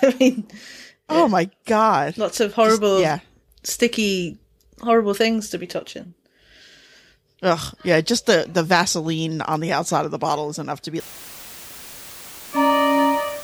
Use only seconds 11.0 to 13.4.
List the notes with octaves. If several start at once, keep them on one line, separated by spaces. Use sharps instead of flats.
C#4 D5 D#5 A#5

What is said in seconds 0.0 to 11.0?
I mean, Oh my god. lots of horrible, Yeah. sticky, horrible things to be touching. Ugh. Yeah, just the, the Vaseline on the outside of the bottle is enough to be